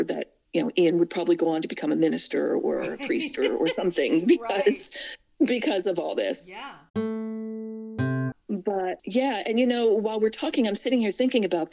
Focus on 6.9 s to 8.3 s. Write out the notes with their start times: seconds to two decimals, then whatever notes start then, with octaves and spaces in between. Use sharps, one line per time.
6.96 A3
7.98 C3